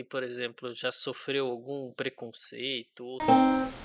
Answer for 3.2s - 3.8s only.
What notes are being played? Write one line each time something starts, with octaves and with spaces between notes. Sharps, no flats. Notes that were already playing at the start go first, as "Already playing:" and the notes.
Already playing: D#4
C4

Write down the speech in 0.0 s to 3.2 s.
por exemplo, já sofreu algum preconceito ou